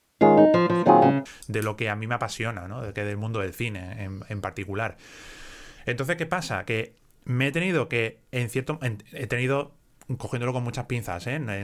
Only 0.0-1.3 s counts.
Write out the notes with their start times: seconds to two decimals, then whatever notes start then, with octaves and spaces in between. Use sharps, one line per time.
0.21 D#3 G#3 C#4 F4
0.37 D#4
0.54 F3
0.70 F3
0.86 A#2 D#3 F#3 C4 F4 G#4
1.02 C#3